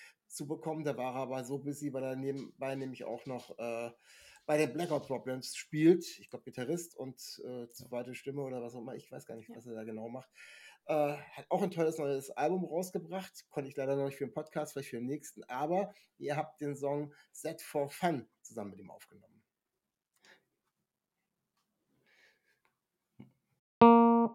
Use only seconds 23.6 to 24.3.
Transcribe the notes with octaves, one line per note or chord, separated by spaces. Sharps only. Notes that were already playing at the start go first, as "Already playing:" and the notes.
A#3